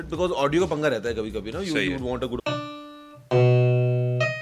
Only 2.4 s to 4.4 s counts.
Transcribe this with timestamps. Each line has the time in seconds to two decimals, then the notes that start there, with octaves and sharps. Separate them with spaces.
2.46 D4
3.31 B2
4.21 D#5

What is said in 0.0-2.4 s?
इट बिकॉज़ ऑडियो का पंगा रहता है कभी कभी ना you you want a good